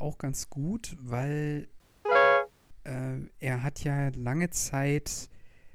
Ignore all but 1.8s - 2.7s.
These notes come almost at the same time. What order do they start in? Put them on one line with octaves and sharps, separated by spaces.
G#4 B4 F5 C#5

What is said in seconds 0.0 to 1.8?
auch ganz gut, weil